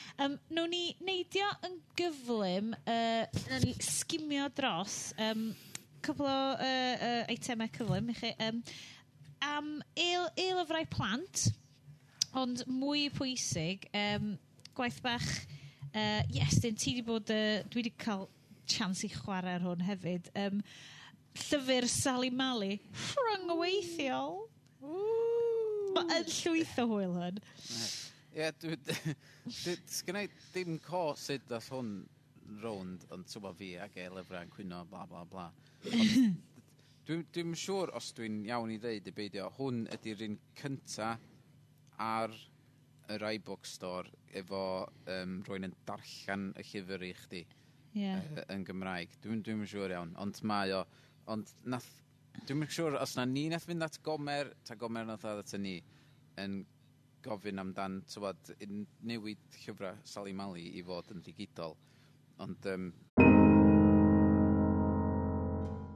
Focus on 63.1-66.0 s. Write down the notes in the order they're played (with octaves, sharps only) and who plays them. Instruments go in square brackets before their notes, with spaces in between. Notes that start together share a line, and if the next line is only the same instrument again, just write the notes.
[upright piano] F1 G#2 D#3 C4 A#4 D#7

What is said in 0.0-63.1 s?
Um, Nw'n ni neidio yn gyflym, uh, ni sgimio dros um, Cwbl o uh, uh, eitemau cyflym i chi. Um, am eil, eilofrau plant, ond mwy pwysig, um, gwaith bach, uh, yes, dyn, ti wedi bod, uh, dwi wedi cael chance i chwarae ar hwn hefyd, um, llyfr Sally Mali, rhyngweithiol. Mae yn llwyth o hwyl hwn. Ie, yeah, dwi... Sgynna dim co sut all hwn rownd yn tywa fi ac e lyfrau yn cwyno, bla bla bla. Ond, dwi'n dwi siŵr os dwi'n iawn i ddeud i beidio, hwn ydy'r un cynta ar yr iBook Store efo um, rwy'n yn darllen y llyfr i chdi yeah. uh, yn Gymraeg. Dwi'n dwi, dwi siŵr iawn, ond mae o... Ond nath, dwi'n siŵr os na ni nath fynd at gomer, ta gomer nath oedd at ni, yn gofyn amdan, tywad, newid llyfrau Sali Mali i fod yn ddigidol ond um,